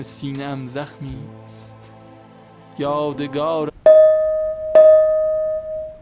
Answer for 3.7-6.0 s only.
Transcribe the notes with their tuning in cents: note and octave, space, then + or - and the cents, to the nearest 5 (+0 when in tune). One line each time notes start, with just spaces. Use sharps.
D#5 +5
D#5 +5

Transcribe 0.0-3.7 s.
سینه ام زخمی است. یادگار